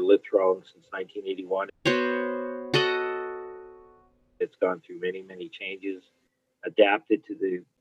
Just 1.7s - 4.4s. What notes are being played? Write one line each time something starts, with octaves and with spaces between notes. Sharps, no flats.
B3 F#4 C5 C#5
F#4 A4 D#5 F#5